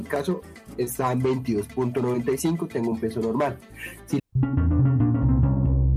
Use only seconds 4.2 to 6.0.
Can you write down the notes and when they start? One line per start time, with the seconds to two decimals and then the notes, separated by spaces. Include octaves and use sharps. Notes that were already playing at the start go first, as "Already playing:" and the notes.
4.35 C3
4.43 C#4
4.57 E2 C#4
4.71 D4
4.78 C3
4.85 C#4
5.00 A#2 D4
5.14 C#4
5.21 C2
5.28 C4
5.42 C2 C#4
5.64 C2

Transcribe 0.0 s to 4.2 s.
mi caso está en 22.95, tengo un peso normal. Si